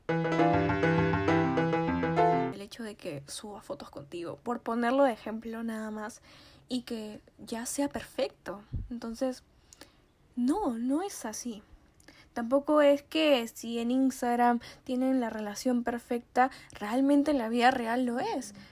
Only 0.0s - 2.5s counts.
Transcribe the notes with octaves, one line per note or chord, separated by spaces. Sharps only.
E3
E3
E4
E3 D4 F4
G2
G2
E3
G2
G2
E3 E4 G4
C3
E3
E3
F2
E3
E3 F4 A4
C3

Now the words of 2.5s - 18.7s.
el hecho de que suba fotos contigo. Por ponerlo de ejemplo nada más y que ya sea perfecto. Entonces, no, no es así. Tampoco es que si en Instagram tienen la relación perfecta, realmente en la vida real lo es.